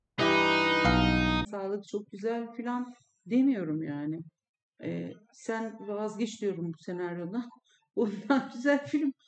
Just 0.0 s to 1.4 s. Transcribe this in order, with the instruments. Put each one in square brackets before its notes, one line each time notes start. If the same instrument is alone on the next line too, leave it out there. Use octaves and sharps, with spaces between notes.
[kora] G2 E3 G4 [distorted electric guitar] D#4 [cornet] B4
[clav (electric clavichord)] B1 F5